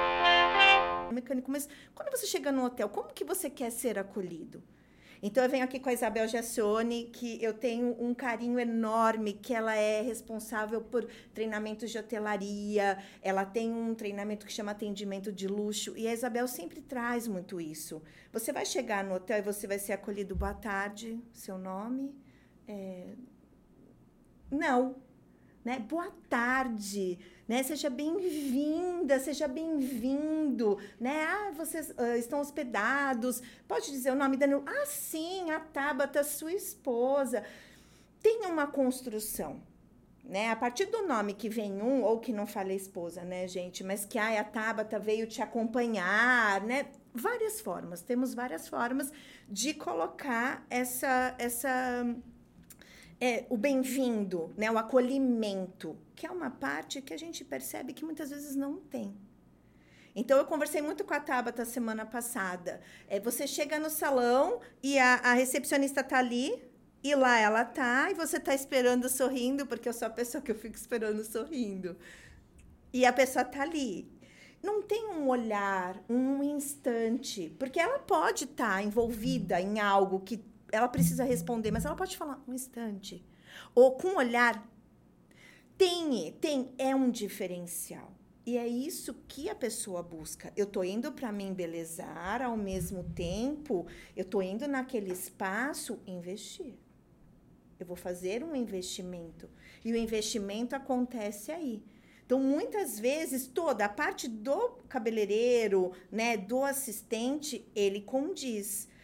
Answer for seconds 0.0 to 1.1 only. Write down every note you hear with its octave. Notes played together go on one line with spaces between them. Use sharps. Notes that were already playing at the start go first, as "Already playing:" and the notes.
Already playing: F2 F3 C4
F4
G4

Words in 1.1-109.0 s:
é mecânico, mas quando você chega no hotel, como que você quer ser acolhido? Então eu venho aqui com a Isabel Giassone, que eu tenho um carinho enorme, que ela é responsável por treinamentos de hotelaria, ela tem um treinamento que chama atendimento de luxo, e a Isabel sempre traz muito isso. Você vai chegar no hotel e você vai ser acolhido, boa tarde, seu nome? É... Não, né? Boa tarde, né? Seja bem-vinda, seja bem-vindo, né? Ah, vocês uh, estão hospedados. Pode dizer o nome da Ah, sim, a Tabata, sua esposa. Tem uma construção, né? A partir do nome que vem um, ou que não fala esposa, né, gente? Mas que a Tabata veio te acompanhar, né? Várias formas, temos várias formas de colocar essa, essa é, o bem-vindo, né, o acolhimento, que é uma parte que a gente percebe que muitas vezes não tem. Então, eu conversei muito com a Tabata semana passada. É, você chega no salão e a, a recepcionista tá ali, e lá ela tá, e você tá esperando sorrindo, porque eu sou a pessoa que eu fico esperando sorrindo. E a pessoa tá ali. Não tem um olhar, um instante, porque ela pode estar tá envolvida em algo que ela precisa responder, mas ela pode falar um instante. Ou com um olhar. Tem, tem, é um diferencial. E é isso que a pessoa busca. Eu tô indo para me embelezar, ao mesmo tempo, eu tô indo naquele espaço investir. Eu vou fazer um investimento. E o investimento acontece aí. Então, muitas vezes, toda a parte do cabeleireiro, né, do assistente, ele condiz